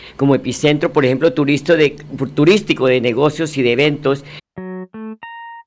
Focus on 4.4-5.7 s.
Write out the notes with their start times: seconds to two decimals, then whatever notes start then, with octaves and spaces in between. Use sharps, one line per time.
4.58 F#3
4.94 A3
5.23 A#5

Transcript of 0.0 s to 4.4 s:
como epicentro, por ejemplo, turístico de negocios y de eventos?